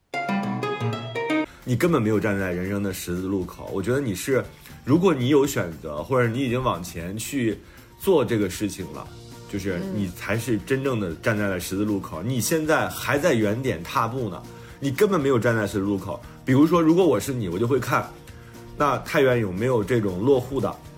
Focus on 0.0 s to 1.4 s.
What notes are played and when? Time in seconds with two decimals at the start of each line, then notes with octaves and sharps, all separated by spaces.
0.14 F5
0.29 G3
0.43 B1
0.63 G#4
0.80 A#2
0.93 E5
1.16 A#4
1.30 D#4